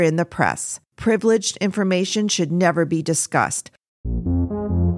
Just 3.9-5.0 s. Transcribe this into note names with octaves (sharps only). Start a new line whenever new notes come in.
A#1
F2
G#3
F2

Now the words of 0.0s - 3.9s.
in the press. Privileged information should never be discussed.